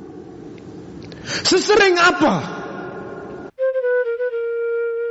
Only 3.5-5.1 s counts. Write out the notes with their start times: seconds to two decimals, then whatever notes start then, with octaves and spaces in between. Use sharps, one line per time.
3.58 C5
3.73 C5
3.81 B4
4.04 A#4
4.17 B4
4.30 A#4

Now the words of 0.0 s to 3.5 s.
Sesering apa?